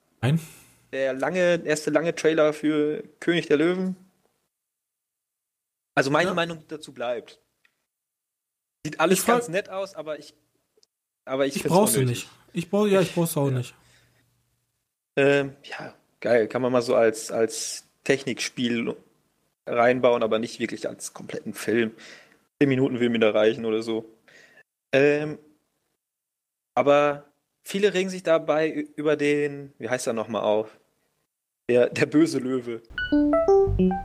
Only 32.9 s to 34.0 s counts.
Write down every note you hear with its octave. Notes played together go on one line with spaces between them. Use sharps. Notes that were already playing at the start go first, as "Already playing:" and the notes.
F#6
D4
E5
G4
G1
F#3
G5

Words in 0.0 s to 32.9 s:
Nein. der lange, erste lange Trailer für König der Löwen. Also meine Ja. Meinung dazu bleibt. Sieht alles Ich ganz nett aus, aber ich. Aber ich, Ich find's brauch sie unnötig. nicht. Ich brauch, ja, ich brauch's auch Ja. nicht. Ähm, ja, geil. Kann man mal so als, als Technikspiel reinbauen, aber nicht wirklich als kompletten Film. Zehn Minuten will mir da reichen oder so. Ähm, aber viele regen sich dabei über den, wie heißt er nochmal auf? Der, der böse Löwe.